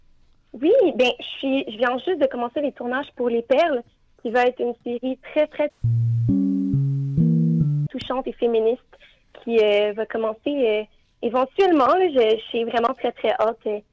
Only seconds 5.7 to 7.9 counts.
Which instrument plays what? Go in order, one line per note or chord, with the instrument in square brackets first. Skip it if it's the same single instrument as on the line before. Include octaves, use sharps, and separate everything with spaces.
[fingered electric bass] A#2
G3 C#4
C#3
E3 A#3
D3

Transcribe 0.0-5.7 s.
Oui, bien, je, suis, je viens juste de commencer les tournages pour Les Perles, qui va être une série très, très